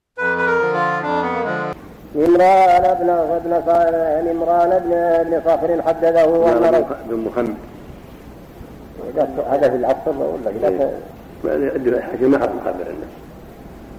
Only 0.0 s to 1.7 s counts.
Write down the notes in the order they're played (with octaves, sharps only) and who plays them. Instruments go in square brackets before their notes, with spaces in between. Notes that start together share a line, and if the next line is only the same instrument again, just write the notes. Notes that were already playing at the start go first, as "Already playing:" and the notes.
[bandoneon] F2 B4
B4
A#4
D3 F3
F4
F2 D4
B3
A#3
D3 F3 G#3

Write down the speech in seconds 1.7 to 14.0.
نمران ابن ابن ص- نمران بن ابن صخر حدثه ان نعم، بن إذا هذا في العصر ولا ما ادري حاجة ما حط مخمر عنده